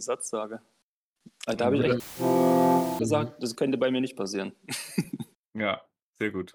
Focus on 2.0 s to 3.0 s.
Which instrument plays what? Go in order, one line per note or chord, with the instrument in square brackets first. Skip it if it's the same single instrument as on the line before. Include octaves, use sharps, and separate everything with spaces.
[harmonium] C3 E3 F3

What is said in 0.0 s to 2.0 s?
Satz sage. Also da habe ich echt Mhm.